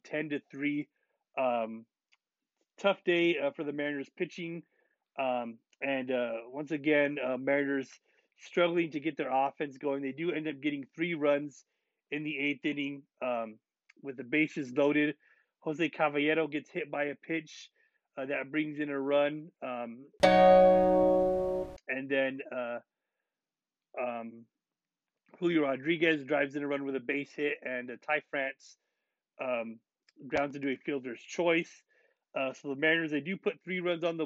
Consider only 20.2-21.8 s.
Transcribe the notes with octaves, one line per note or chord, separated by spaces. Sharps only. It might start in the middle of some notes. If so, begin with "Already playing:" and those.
F#3 D#4 C#5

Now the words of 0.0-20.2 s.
ten to three. Um, tough day uh, for the Mariners pitching. Um, and uh, once again, uh, Mariners struggling to get their offense going. They do end up getting three runs in the eighth inning um, with the bases loaded. Jose Caballero gets hit by a pitch uh, that brings in a run, um,